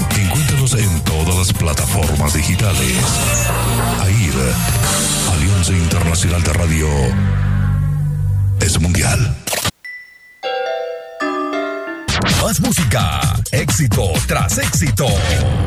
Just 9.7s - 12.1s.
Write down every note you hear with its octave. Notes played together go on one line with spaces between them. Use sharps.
B6
B4 C5 D5 G5
E5
D4 F#4 D#5 D6 D#6 A6
G4 E5 F5 F6
E4